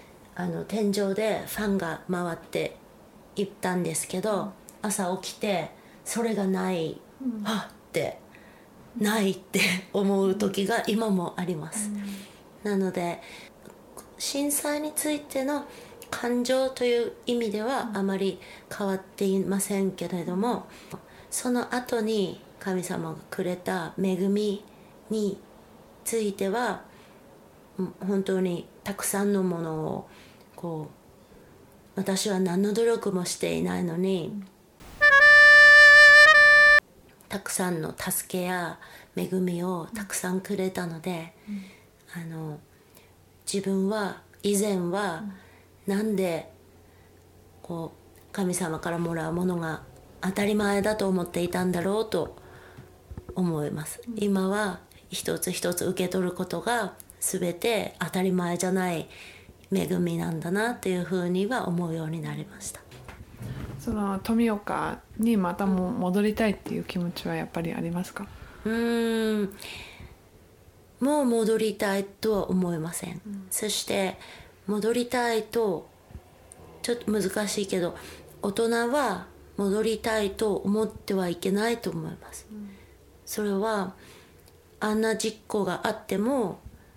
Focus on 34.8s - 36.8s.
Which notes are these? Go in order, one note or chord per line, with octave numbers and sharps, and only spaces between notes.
D5
C#5
D5
D#5
D5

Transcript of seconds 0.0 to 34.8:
あの天井でファンが回っていったんですけど、朝起きてそれがない、うん、はってないって思う時が今もあります、うん、なので震災についての感情という意味ではあまり変わっていませんけれどもその後に神様がくれた恵みについては本当にたくさんのものをこう私は何の努力もしていないのに、